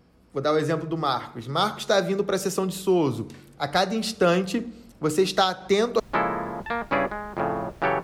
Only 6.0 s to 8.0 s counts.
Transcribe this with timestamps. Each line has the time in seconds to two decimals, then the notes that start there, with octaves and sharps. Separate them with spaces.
6.13 C#3 F3 G#3 A#3 E4 A4
6.66 A#3 A5
6.91 G2 C#3 C#4 E4 G#4 D5
7.11 G#3
7.37 F2 A2 C#3
7.82 C#3 E3 F#3 G4 A4 C#5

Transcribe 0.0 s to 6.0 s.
vou dar o exemplo do Marcos. Marcos está vindo para a sessão de Souzo. A cada instante, você está atento